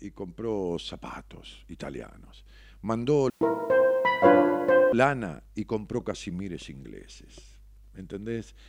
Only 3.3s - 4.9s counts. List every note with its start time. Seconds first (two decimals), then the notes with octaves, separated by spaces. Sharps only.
3.41 E4 A#4
3.70 C5
4.05 B5
4.22 D4 F4 B4 C#5 F5
4.68 C5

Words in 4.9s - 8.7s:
lana y compró casimires ingleses. ¿Entendés?